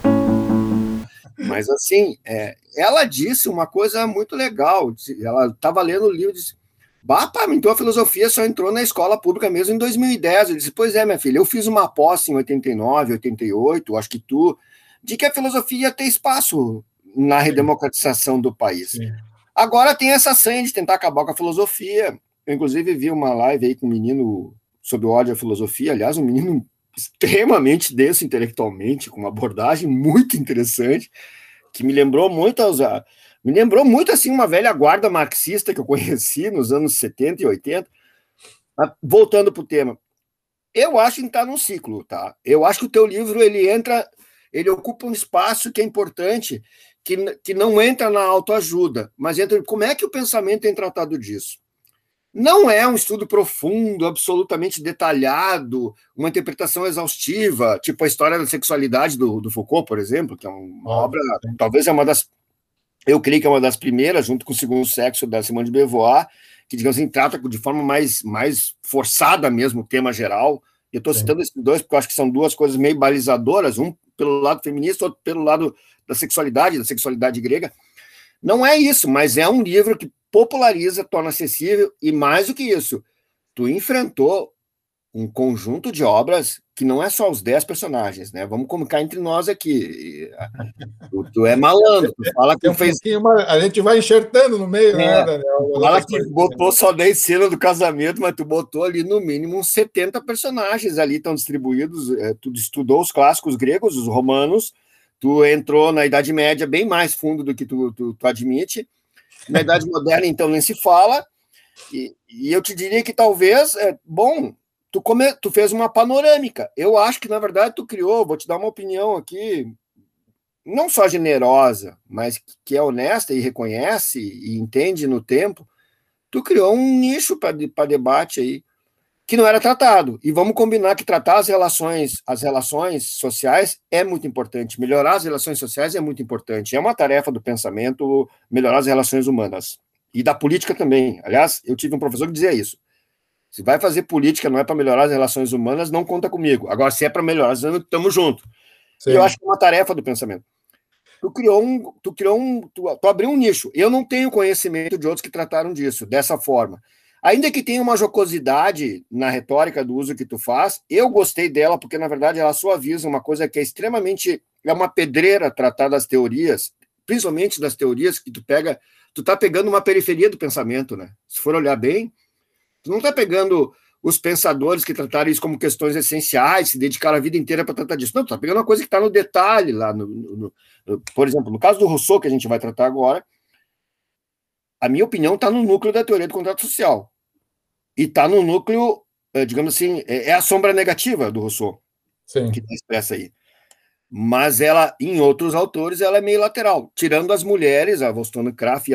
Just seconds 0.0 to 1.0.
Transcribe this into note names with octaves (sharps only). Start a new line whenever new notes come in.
A2 C#4
A2
A2
A2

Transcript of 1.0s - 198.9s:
Mas assim, é, ela disse uma coisa muito legal. Ela estava lendo o livro e disse: Bah, pá, então a filosofia só entrou na escola pública mesmo em 2010. Eu disse: Pois é, minha filha, eu fiz uma posse em 89, 88, acho que tu, de que a filosofia ia ter espaço na redemocratização do país. Sim. Agora tem essa senha de tentar acabar com a filosofia. Eu, inclusive, vi uma live aí com um menino sobre o ódio à filosofia, aliás, um menino extremamente denso intelectualmente, com uma abordagem muito interessante, que me lembrou muito aos, me lembrou muito assim uma velha guarda marxista que eu conheci nos anos 70 e 80. Voltando para o tema, eu acho que está num ciclo, tá? Eu acho que o teu livro ele entra, ele ocupa um espaço que é importante que, que não entra na autoajuda, mas entra como é que o pensamento tem tratado disso. Não é um estudo profundo, absolutamente detalhado, uma interpretação exaustiva, tipo a história da sexualidade do, do Foucault, por exemplo, que é uma obra, talvez é uma das, eu creio que é uma das primeiras, junto com o Segundo Sexo da Simone de Beauvoir, que, digamos assim, trata de forma mais, mais forçada mesmo o tema geral. Eu estou citando esses dois porque eu acho que são duas coisas meio balizadoras, um pelo lado feminista, outro pelo lado da sexualidade, da sexualidade grega. Não é isso, mas é um livro que populariza, torna acessível, e mais do que isso, tu enfrentou um conjunto de obras que não é só os dez personagens, né? Vamos colocar entre nós aqui. Tu, tu é malandro, tu fala que fez. a gente vai enxertando no meio, né, é, né, Daniel? Fala que botou só 10 cenas do casamento, mas tu botou ali no mínimo uns 70 personagens ali, estão distribuídos. É, tu estudou os clássicos gregos, os romanos, tu entrou na Idade Média bem mais fundo do que tu, tu, tu admite. Na Idade Moderna, então, nem se fala. E, e, eu te diria que talvez, é, bom, tu, come, tu fez uma panorâmica. Eu acho que, na verdade, tu criou, vou te dar uma opinião aqui, não só generosa, mas que é honesta e reconhece e entende no tempo. Tu criou um nicho para debate aí que não era tratado. E vamos combinar que tratar as relações, as relações sociais é muito importante. Melhorar as relações sociais é muito importante. É uma tarefa do pensamento melhorar as relações humanas e da política também. Aliás, eu tive um professor que dizia isso. Se vai fazer política não é para melhorar as relações humanas, não conta comigo. Agora, se é para melhorar, estamos juntos. Eu acho que é uma tarefa do pensamento. Tu criou um, tu criou um, tu, tu abriu um nicho. Eu não tenho conhecimento de outros que trataram disso dessa forma. Ainda que tenha uma jocosidade na retórica do uso que tu faz, eu gostei dela porque, na verdade, ela suaviza uma coisa que é extremamente. É uma pedreira tratar das teorias, principalmente das teorias que tu pega. Tu tá pegando uma periferia do pensamento, né? Se for olhar bem, tu não tá pegando os pensadores que trataram isso como questões essenciais, se dedicaram a vida inteira para tratar disso. Não, tu tá pegando uma coisa que está no detalhe lá. No, no, no, por exemplo, no caso do Rousseau, que a gente vai tratar agora, a minha opinião está no núcleo da teoria do contrato social e está no núcleo, é, digamos assim, é, é, a sombra negativa do Rousseau, Sim. que está expressa aí. Mas ela, em outros autores, ela é meio lateral, tirando as mulheres, a Wollstonecraft e